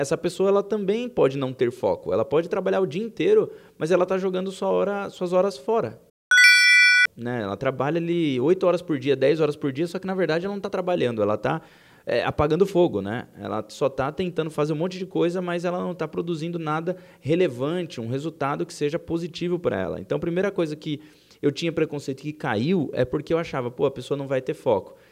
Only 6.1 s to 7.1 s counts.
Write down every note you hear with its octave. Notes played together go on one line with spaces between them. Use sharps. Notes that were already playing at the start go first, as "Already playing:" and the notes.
F#6
B6
D7